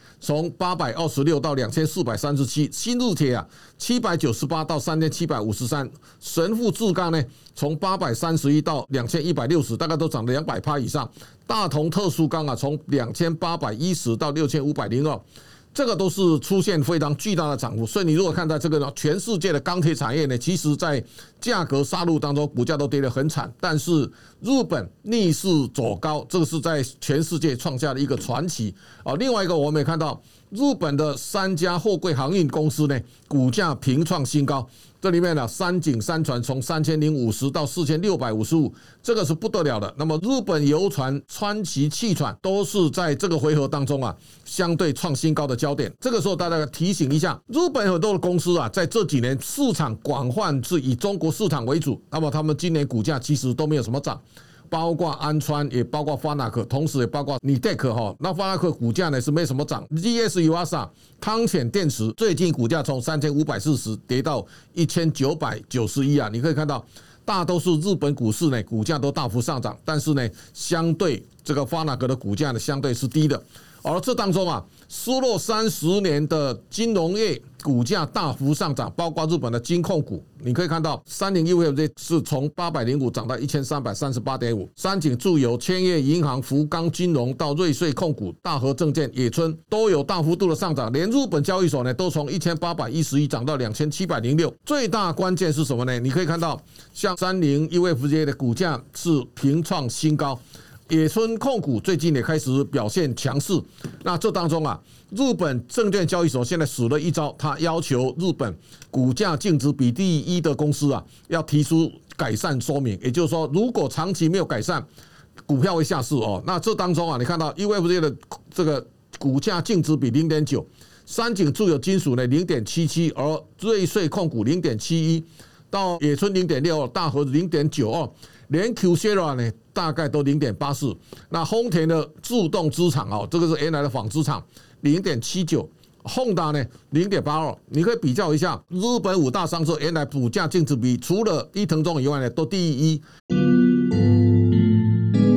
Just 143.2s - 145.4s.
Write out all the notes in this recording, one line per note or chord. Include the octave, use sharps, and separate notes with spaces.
D3 F#3 B3 F4
G#2 F3 B3 F4 A4
A2 F3 A3
D3 G#3 B3 D4 G#4